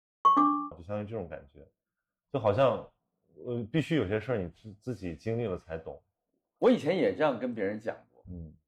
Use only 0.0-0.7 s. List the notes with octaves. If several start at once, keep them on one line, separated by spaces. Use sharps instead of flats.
C#6
D4 D6